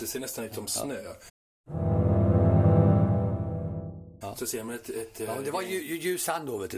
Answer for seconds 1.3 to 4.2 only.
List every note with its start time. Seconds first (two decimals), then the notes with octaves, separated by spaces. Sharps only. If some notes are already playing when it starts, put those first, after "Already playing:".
1.70 A#1 F2 G#2 D#3 E3 G3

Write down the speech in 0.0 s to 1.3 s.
Det ser nästan ut som snö.